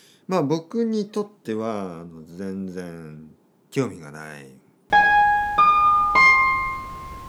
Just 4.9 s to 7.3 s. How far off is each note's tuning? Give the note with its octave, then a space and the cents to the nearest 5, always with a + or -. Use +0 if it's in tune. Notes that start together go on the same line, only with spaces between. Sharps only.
G#5 -5
D#6 -40
C6 +20